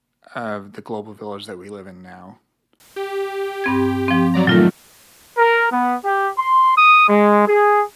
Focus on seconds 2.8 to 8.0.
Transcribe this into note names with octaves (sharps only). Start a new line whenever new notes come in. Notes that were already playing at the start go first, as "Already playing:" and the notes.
G4
G2 C4 G#6
F3 C4
F#3 D5 A#5
A#2 D#3 F#3 A3 F4 A#6
A#4
B3
G4
C6
D#6
G#3
G#4